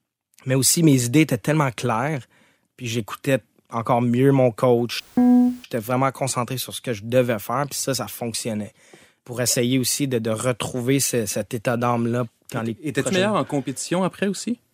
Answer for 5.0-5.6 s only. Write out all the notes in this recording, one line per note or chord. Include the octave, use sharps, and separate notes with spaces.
B3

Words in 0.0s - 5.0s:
Mais aussi, mes idées étaient tellement claires. Puis j'écoutais encore mieux mon coach.